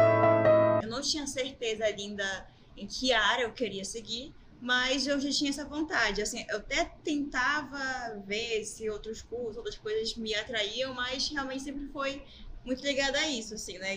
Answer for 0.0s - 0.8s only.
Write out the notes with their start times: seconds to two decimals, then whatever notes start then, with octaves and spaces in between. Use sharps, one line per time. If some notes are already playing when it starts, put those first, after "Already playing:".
Already playing: A2 D#5 E5
0.23 E5
0.45 D#5